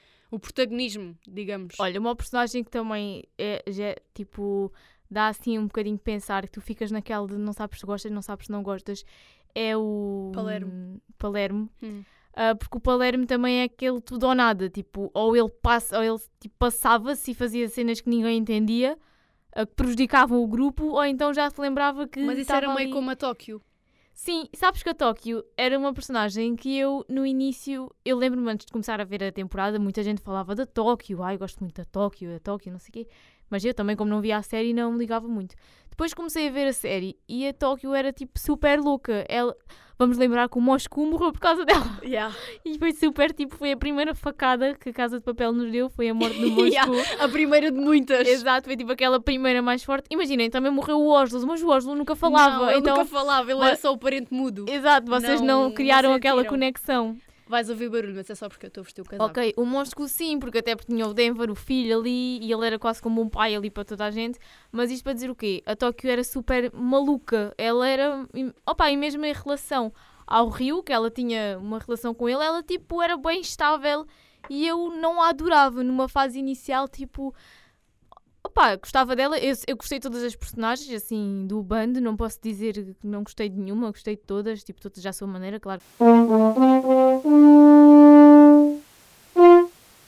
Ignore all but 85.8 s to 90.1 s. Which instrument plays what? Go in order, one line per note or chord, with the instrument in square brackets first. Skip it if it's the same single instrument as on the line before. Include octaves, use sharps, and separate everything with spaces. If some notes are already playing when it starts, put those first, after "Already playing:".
[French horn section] A#3
A3
C4
C4
D4
F4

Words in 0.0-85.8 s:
O protagonismo, digamos. Olha, uma personagem que também é, já, é, tipo, dá assim um bocadinho de pensar, que tu ficas naquela de não sabes se gostas, não sabes se não gostas, é o Palermo. Palermo. Hum. Ah, porque o Palermo também é aquele tudo ou nada, tipo, ou ele passa, ou ele tipo, passava-se e fazia cenas que ninguém entendia, ah, que prejudicavam o grupo, ou então já se lembrava que Mas isso era meio ali- como a Tóquio. Sim, sabes que a Tóquio era uma personagem que eu, no início, eu lembro-me antes de começar a ver a temporada, muita gente falava da Tóquio, ai, gosto muito da Tóquio, da Tóquio, não sei o quê. Mas eu também, como não via a série, não me ligava muito. Depois comecei a ver a série e a Tóquio era tipo super louca. Ela, vamos lembrar que o Moscou morreu por causa dela. E foi super, tipo, foi a primeira facada que a Casa de Papel nos deu, foi a morte do Moscou. Yeah, a primeira de muitas. Exato, foi tipo aquela primeira mais forte. Imaginem, também morreu o Oslo, mas o Oslo nunca falava. Não, ele então, nunca falava, ele Mas- era só o parente mudo. Exato, vocês não, Não- criaram não aquela conexão. Vais ouvir barulho, mas é só porque eu estou a vestir o casaco. Ok, o Moscou sim, porque até porque tinha o Denver, o filho ali, e ele era quase como um pai ali para toda a gente. Mas isto para dizer o quê? A Tóquio era super maluca. Ela era. Opa, e mesmo em relação ao Rio, que ela tinha uma relação com ele, ela tipo era bem estável e eu não a adorava numa fase inicial, tipo. Opa, gostava dela, eu, eu gostei de todas as personagens, assim, do bando, não posso dizer que não gostei de nenhuma, gostei de todas, tipo, todas à sua maneira, claro